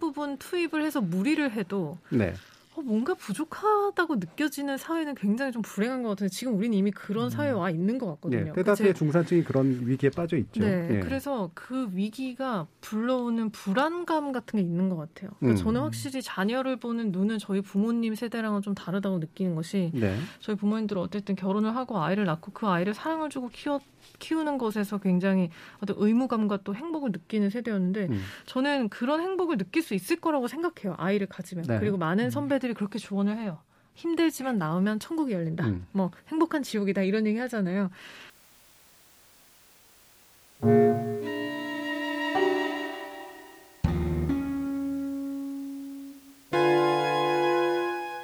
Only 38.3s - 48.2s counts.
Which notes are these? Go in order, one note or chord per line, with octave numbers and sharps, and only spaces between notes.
A#2 C#3
D4 E4 A#5
F#4 G4
D#2 F3
C#4
D3 F4 B4 G#5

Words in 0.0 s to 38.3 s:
부분 투입을 해서 무리를 해도 네. 어, 뭔가 부족하다고 느껴지는 사회는 굉장히 좀 불행한 것 같은데 지금 우리는 이미 그런 음. 사회에 와 있는 것 같거든요. 네, 대다수의 중산층이 그런 위기에 빠져 있죠. 네, 네, 그래서 그 위기가 불러오는 불안감 같은 게 있는 것 같아요. 그러니까 음. 저는 확실히 자녀를 보는 눈은 저희 부모님 세대랑은 좀 다르다고 느끼는 것이 네. 저희 부모님들은 어쨌든 결혼을 하고 아이를 낳고 그 아이를 사랑을 주고 키웠 키우는 것에서 굉장히 어떤 의무감과 또 행복을 느끼는 세대였는데 음. 저는 그런 행복을 느낄 수 있을 거라고 생각해요. 아이를 가지면. 네. 그리고 많은 음. 선배들이 그렇게 조언을 해요. 힘들지만 나오면 천국이 열린다. 음. 뭐 행복한 지옥이다 이런 얘기 하잖아요.